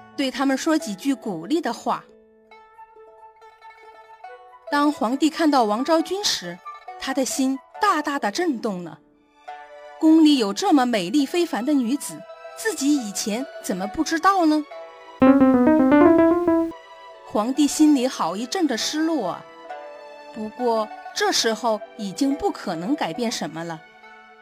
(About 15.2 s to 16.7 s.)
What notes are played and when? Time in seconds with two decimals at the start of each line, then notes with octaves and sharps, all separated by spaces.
15.22 C4
15.27 C#4
15.40 C4
15.54 B3
15.67 D#4
15.79 C4
15.92 D4
16.01 F4
16.05 E4
16.18 E4
16.31 F4
16.47 E4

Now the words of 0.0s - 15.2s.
对他们说几句鼓励的话。当皇帝看到王昭君时，他的心大大的震动了。宫里有这么美丽非凡的女子，自己以前怎么不知道呢？